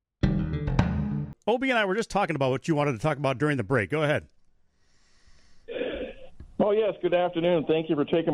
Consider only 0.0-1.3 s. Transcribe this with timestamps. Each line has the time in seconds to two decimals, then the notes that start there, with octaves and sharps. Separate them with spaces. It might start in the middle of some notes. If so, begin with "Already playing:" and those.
0.23 F1 D#3 G3
0.38 D#2
0.53 D3
0.67 F1
0.81 D#2 F3 G#3
0.96 D3
1.11 D3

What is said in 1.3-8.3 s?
Obi and I were just talking about what you wanted to talk about during the break. Go ahead. Oh, yes, good afternoon. Thank you for taking